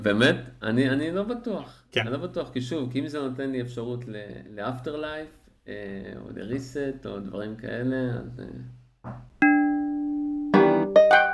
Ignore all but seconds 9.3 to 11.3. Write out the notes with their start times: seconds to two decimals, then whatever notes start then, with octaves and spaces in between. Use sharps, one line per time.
9.42 D4
10.54 D#3 E3 G3 B3
10.96 D#5
11.11 F#5 G5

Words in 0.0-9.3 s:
באמת? אני, אני לא בטוח. כן. אני לא בטוח, כי שוב, כי אם זה נותן לי אפשרות לאפטר לייף, אה, או לריסט, או דברים כאלה, אז...